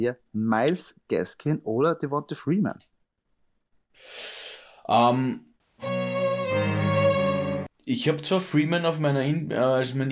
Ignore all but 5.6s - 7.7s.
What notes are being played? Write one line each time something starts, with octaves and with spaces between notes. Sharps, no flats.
B2 F#3 C#5
G#2 D#3 G3 C5
C#5
F#2 D3 G3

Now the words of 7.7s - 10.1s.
ich habe zwar Freeman auf meiner In äh, als mein